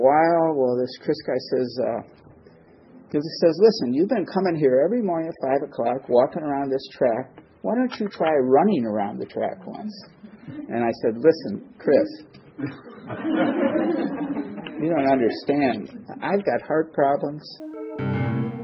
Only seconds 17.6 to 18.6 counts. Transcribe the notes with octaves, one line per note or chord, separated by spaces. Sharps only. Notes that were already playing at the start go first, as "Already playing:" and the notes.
Already playing: D#4
A4
G2 C3
A#2
A2 A#3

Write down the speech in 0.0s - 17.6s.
a while, well, this Chris guy says, because uh, he says, "Listen, you've been coming here every morning at five o'clock, walking around this track. Why don't you try running around the track once?" And I said, "Listen, Chris." You don't understand. I've got heart problems,